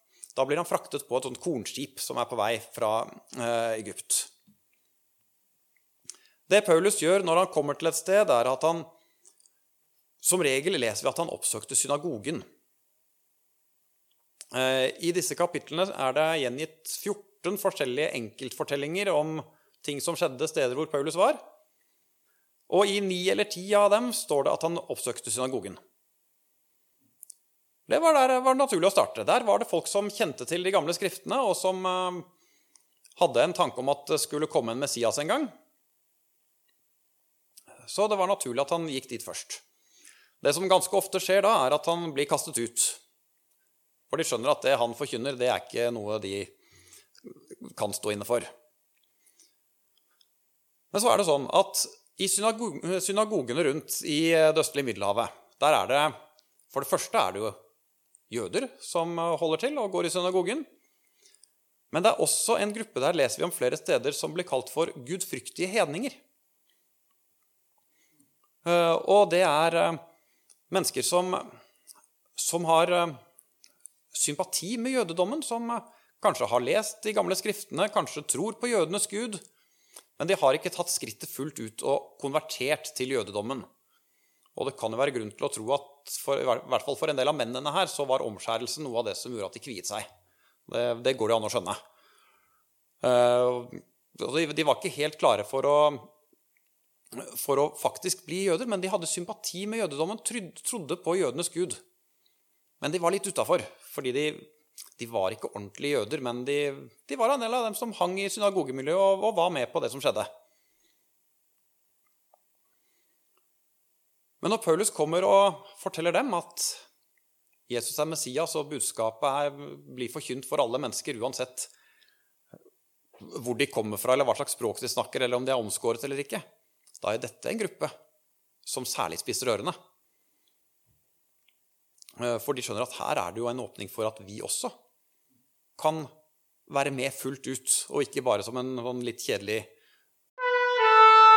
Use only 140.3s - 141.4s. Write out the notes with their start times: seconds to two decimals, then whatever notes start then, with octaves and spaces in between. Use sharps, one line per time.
140.41 B4
140.79 A4